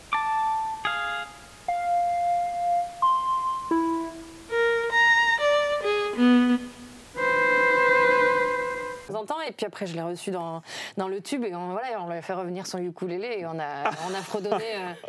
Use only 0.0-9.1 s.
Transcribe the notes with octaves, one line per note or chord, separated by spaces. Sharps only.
A5 D6
G#4 F5
F5
C6
E4
A#4
A#5
D5
G#4
B3
B4 C5